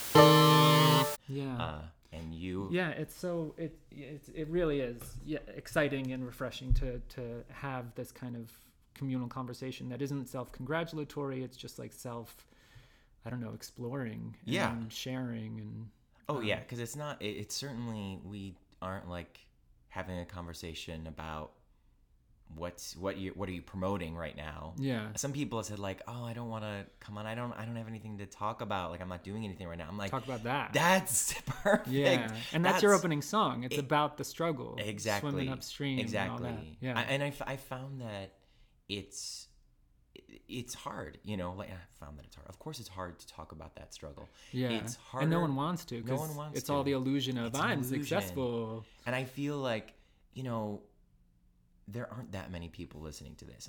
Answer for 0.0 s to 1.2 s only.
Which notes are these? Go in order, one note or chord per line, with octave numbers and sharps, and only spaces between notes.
C3 D#3 A4 D5